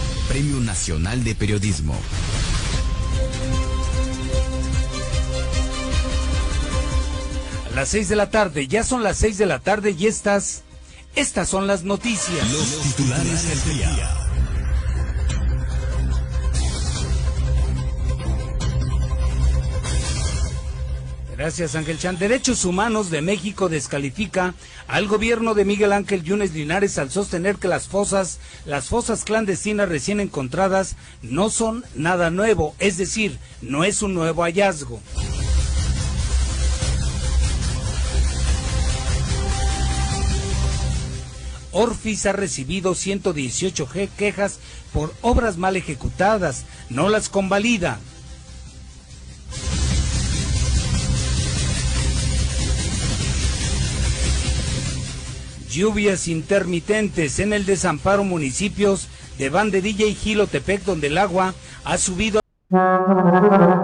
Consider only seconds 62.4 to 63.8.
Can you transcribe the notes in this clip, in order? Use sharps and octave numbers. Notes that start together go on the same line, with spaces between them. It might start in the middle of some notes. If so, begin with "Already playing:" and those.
F#3
G3
F#3
F3
F#3
G#3
G3
F3
F#3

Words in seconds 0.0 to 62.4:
Premio Nacional de Periodismo. Las 6 de la tarde, ya son las 6 de la tarde y estas, estas son las noticias. Los titulares del día. Gracias, Ángel Chan. Derechos Humanos de México descalifica al gobierno de Miguel Ángel Yunes Linares al sostener que las fosas, las fosas clandestinas recién encontradas no son nada nuevo, es decir, no es un nuevo hallazgo. Orfis ha recibido 118 quejas por obras mal ejecutadas, no las convalida. Lluvias intermitentes en el desamparo municipios de Banderilla y Gilotepec, donde el agua ha subido